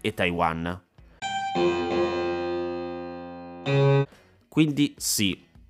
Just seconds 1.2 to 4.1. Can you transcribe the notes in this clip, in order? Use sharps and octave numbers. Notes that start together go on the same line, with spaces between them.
G5
F2
F2
C#3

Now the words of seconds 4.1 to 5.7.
Quindi sì,